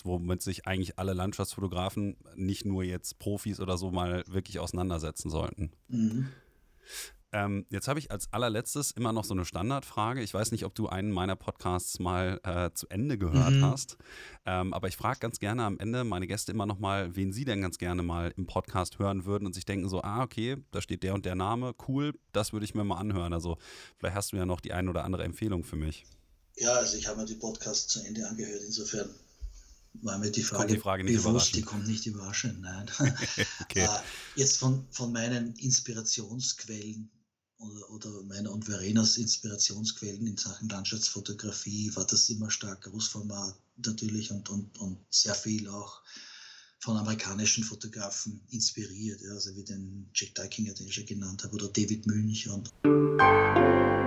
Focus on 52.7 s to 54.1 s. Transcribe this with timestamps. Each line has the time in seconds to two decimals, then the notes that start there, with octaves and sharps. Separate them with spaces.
52.84 D3 G4 A4 D6
53.19 G1 A4 G5 C6 D#6 G6 C#7 D7
53.56 C4 F4 G4 A4 C#5